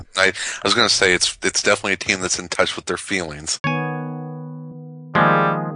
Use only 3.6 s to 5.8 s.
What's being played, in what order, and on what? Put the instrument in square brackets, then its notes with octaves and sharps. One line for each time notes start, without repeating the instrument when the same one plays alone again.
[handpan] D#3 B3 [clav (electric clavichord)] C#5 G#5
[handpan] D#3 A#3 G#4 [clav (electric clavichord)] F3 G#3 [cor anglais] G3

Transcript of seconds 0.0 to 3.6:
I, I was going to say it's it's definitely a team that's in touch with their feelings,